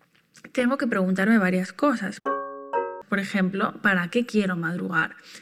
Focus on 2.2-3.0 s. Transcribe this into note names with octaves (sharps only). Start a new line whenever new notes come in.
C#4 G#4 C#5 C#6
F#4 A#4 C#5 A#5